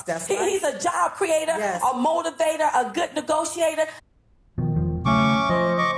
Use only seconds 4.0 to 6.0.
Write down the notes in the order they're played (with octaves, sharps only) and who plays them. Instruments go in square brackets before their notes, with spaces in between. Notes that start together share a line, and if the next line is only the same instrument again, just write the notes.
[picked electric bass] B2 F3 [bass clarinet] D#3
[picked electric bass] E1 F3
[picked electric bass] C#3 F#3 [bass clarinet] A3 [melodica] C#4 C#6 D6
[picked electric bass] F3 [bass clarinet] C5 [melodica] D#5
[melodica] D#5 C#6 D6